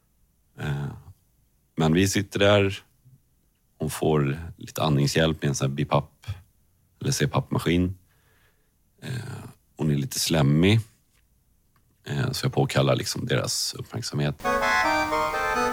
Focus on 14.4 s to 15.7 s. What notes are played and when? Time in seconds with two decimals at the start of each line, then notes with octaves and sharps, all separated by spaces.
14.45 A3 B3 C#5 F#5 C#6 D#6
14.62 E5 F#5 G#5 A5 C6
14.84 D#4 G5 A#5 D6
15.12 A#4 D#5 C6 C#6
15.33 A4 C5 D#5 G5 A5
15.55 B3 A4 D#6 F#6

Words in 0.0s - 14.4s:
Eh, Men vi sitter där. Hon får lite andningshjälp med en sån här BiPAP eller CPAP-maskin. Eh, Hon är lite slemmig. Så jag påkallar liksom deras uppmärksamhet.